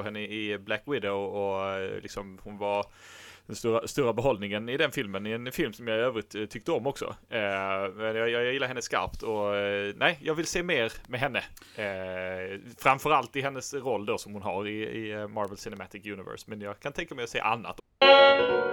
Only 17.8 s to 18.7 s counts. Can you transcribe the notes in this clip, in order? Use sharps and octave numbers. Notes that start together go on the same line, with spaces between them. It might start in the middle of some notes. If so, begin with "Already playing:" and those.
C#4 F#4 A#4
D#5
C#5
B4
F#4 A#4